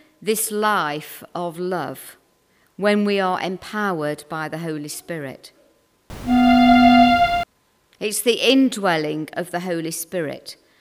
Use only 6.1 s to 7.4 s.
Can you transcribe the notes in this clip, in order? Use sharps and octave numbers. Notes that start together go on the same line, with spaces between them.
B3 F5